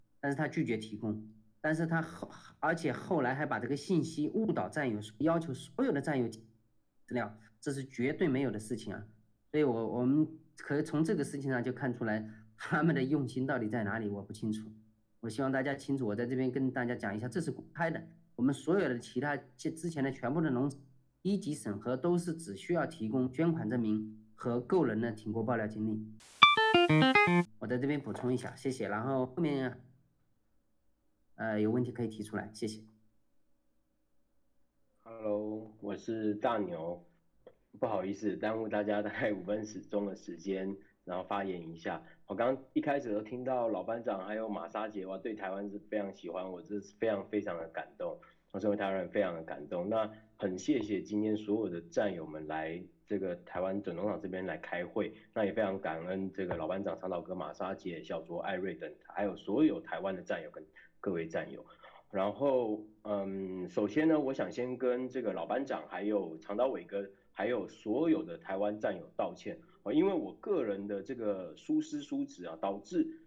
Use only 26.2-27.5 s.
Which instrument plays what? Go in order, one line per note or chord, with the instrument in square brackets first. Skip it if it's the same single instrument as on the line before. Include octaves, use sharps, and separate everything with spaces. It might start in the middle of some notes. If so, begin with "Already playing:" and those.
[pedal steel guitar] D6
A4
F4
D#3
C4
G#4
F3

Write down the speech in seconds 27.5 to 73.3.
我在这边补充一下，谢谢。然后后面呃有问题可以提出来，谢谢。Hello，我是大牛，不好意思耽误大家大概五分钟的时间。然后发言一下，我刚刚一开始都听到老班长还有马莎姐，哇，对台湾是非常喜欢，我这是非常非常的感动，我身为台湾人非常的感动。那很谢谢今天所有的战友们来这个台湾准农场这边来开会，那也非常感恩这个老班长长岛哥、马莎姐、小卓、艾瑞等，还有所有台湾的战友跟各位战友。然后，嗯，首先呢，我想先跟这个老班长、还有长岛伟哥，还有所有的台湾战友道歉啊，因为我个人的这个疏失疏职啊，导致